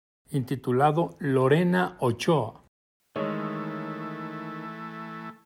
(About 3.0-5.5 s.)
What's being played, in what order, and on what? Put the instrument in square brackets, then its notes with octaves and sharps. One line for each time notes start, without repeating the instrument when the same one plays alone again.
[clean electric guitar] D#3 [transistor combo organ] E3 A3 [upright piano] G#3 C#5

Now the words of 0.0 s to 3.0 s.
intitulado Lorena Ochoa,